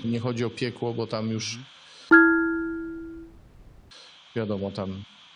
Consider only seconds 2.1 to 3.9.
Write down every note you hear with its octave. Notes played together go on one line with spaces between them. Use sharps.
E4 F6 G#6